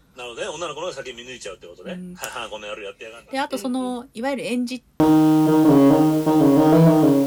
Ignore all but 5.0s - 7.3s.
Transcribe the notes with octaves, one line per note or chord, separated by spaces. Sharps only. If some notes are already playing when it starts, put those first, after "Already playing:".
Already playing: D#3
D#3
D#3
C#3
D#3
D#3
C#3
D#3
E3
D#3
C#3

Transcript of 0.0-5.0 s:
なので女の子の方が先に見抜いちゃうってことね、うん。ははこの野郎やってやがんな。であとそのいわゆる演じ